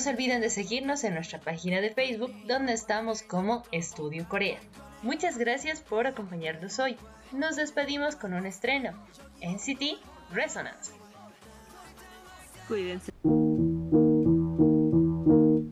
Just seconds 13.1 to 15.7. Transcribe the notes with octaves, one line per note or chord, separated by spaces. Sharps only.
D#3 A#3
E2
D#3 A#3
E2
D#3 A#3
E2
D#3 A#3